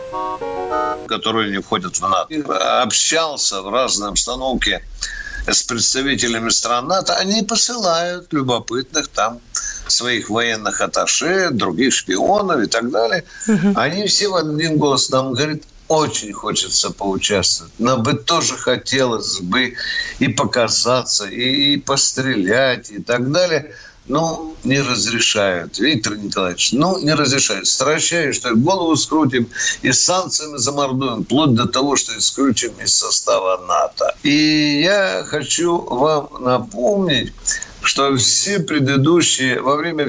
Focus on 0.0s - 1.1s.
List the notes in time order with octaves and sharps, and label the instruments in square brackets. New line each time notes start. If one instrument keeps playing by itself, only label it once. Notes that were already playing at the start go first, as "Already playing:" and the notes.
Already playing: [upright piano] C5
[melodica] D#4 F#4
[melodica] C#4 [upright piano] A#4
[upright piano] F#4
[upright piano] D#4 [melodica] A4 D#5 F#5
[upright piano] D#4